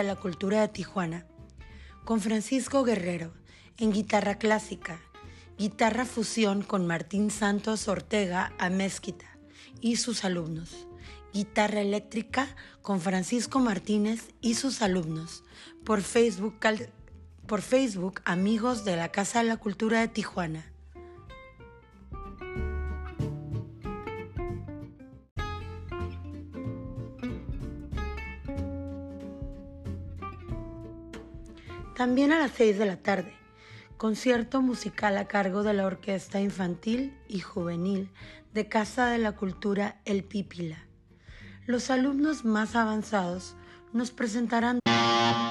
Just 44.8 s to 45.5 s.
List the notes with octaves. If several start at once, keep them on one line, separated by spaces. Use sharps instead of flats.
A#2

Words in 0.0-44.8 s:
de la Cultura de Tijuana, con Francisco Guerrero en guitarra clásica, guitarra fusión con Martín Santos Ortega a Mezquita y sus alumnos, guitarra eléctrica con Francisco Martínez y sus alumnos, por Facebook, por Facebook Amigos de la Casa de la Cultura de Tijuana. También a las 6 de la tarde, concierto musical a cargo de la Orquesta Infantil y Juvenil de Casa de la Cultura El Pípila. Los alumnos más avanzados nos presentarán